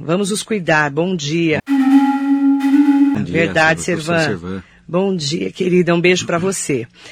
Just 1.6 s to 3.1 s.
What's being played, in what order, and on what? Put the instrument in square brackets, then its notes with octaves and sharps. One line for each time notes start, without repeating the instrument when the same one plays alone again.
[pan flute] C#4
C4
C#4
C#4
D4
C#4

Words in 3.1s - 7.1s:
Bom dia, Verdade. Servan. Bom dia, querida. Um beijo para você.